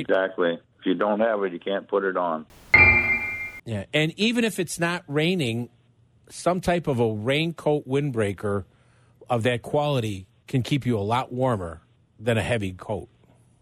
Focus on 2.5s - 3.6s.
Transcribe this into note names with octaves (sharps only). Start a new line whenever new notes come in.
C7 D7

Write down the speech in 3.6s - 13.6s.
Yeah, and even if it's not raining, some type of a raincoat windbreaker of that quality can keep you a lot warmer than a heavy coat.